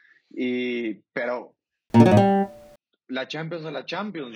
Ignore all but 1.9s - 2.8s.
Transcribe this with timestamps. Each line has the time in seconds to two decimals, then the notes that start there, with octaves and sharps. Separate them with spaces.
1.94 A#2
2.00 D3
2.06 F#3
2.11 G#2
2.17 G3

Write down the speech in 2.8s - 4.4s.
la Champions es la Champions.